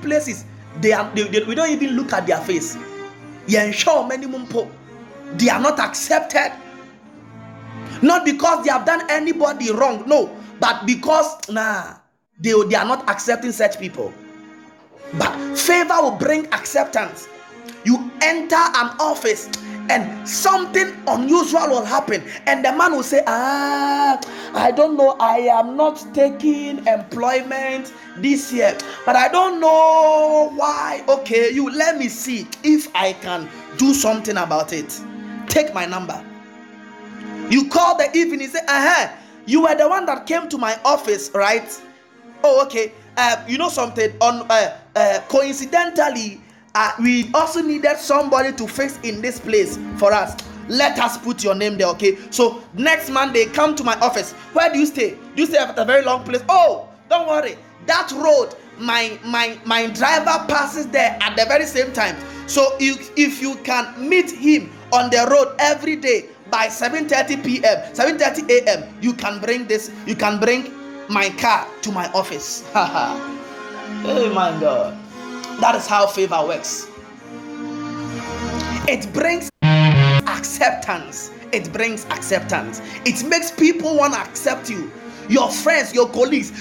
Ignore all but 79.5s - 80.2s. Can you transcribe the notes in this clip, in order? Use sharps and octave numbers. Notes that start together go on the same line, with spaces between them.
D#3
C#3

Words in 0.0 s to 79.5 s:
places, they are they, they, we don't even look at their face. Ensure minimum po. They are not accepted. Not because they have done anybody wrong, no, but because nah they, they are not accepting such people. But favor will bring acceptance. You enter an office and something unusual will happen, and the man will say, Ah, I don't know, I am not taking employment this year, but I don't know why. Okay, you let me see if I can do something about it. Take my number. You call the evening, say, Uh huh, you were the one that came to my office, right? oh okay uh, you know something on uh, uh, coincidentally uh, we also needed somebody to fix in this place for us. Let us put your name there okay? So next monday come to my office. Where do you stay? Do you stay at a very long place? Oh don't worry. That road my my my driver passes there at the very same time. So if, if you can meet him on the road every day by 7:30 p.m 7:30 a.m you can bring this you can bring my car to my office. oh my God. That is how favor works. It brings